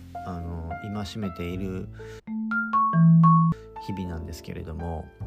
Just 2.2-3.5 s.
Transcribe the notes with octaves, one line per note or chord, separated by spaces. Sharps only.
A3
F6
C#6
E3
C#6